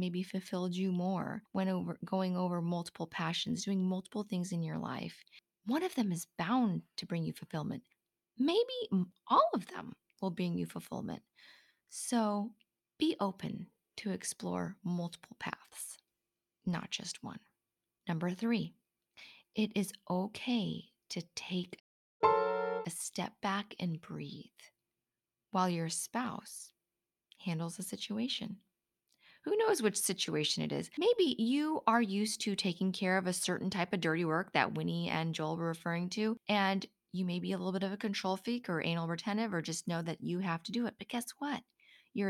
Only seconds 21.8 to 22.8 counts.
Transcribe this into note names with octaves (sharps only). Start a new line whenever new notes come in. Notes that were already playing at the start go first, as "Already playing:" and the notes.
F#3 A4 A#4 A5 C6